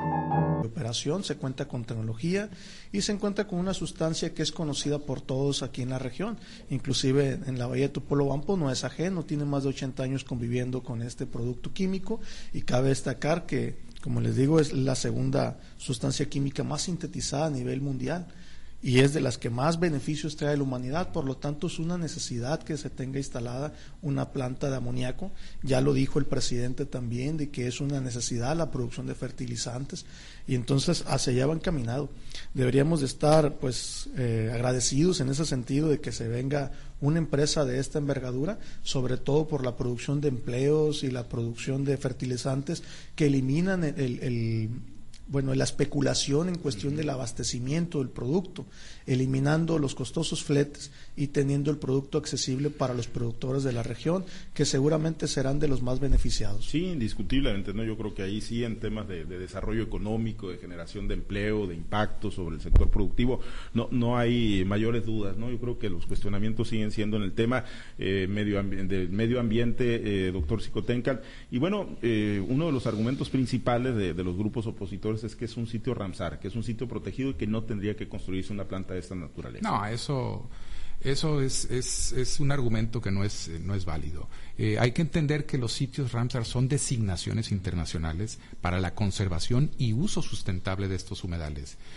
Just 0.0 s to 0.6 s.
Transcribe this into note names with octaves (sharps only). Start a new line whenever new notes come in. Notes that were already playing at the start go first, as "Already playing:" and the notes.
Already playing: E2 D#3 A5 C6
G#5
E2 D#3 G#5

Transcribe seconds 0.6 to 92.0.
operación, se cuenta con tecnología y se cuenta con una sustancia que es conocida por todos aquí en la región. Inclusive en la bahía de Tupolobampo no es ajeno, tiene más de 80 años conviviendo con este producto químico y cabe destacar que, como les digo, es la segunda sustancia química más sintetizada a nivel mundial y es de las que más beneficios trae a la humanidad, por lo tanto es una necesidad que se tenga instalada una planta de amoníaco. Ya lo dijo el presidente también, de que es una necesidad la producción de fertilizantes y entonces hacia allá van caminado. Deberíamos de estar pues eh, agradecidos en ese sentido de que se venga una empresa de esta envergadura, sobre todo por la producción de empleos y la producción de fertilizantes que eliminan el bueno, la especulación en cuestión del abastecimiento del producto, eliminando los costosos fletes y teniendo el producto accesible para los productores de la región, que seguramente serán de los más beneficiados. Sí, indiscutiblemente, ¿no? Yo creo que ahí sí en temas de, desarrollo económico, de generación de empleo, de impacto sobre el sector productivo, no, no hay mayores dudas, ¿no? Yo creo que los cuestionamientos siguen siendo en el tema eh, medio del medio ambiente, eh, doctor Psicotencal. Y bueno, eh, uno de los argumentos principales de los grupos opositores es que es un sitio Ramsar, que es un sitio protegido y que no tendría que construirse una planta de esta naturaleza. No, eso, eso es, es, es un argumento que no es, no es válido. Eh, hay que entender que los sitios Ramsar son designaciones internacionales para la conservación y uso sustentable de estos humedales.